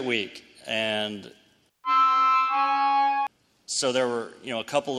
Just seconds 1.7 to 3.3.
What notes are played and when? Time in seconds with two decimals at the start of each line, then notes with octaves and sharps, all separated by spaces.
1.87 C6 E6
2.51 G#5 C#6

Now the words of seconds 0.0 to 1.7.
week, and